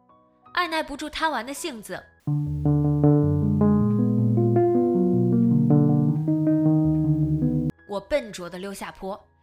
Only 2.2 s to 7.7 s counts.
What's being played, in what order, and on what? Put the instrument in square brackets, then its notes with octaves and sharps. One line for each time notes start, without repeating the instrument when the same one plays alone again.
[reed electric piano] D3
D#2
D3
D3
D3
F#2
G#3
G#3
A#2
B3
A#2
F4
F4
B3
F#3
B2
A#3
D3
D3
D3
D#3
D#4
D#4
D#3
D2
D3
D2
B3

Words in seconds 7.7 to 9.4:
我笨拙地溜下坡，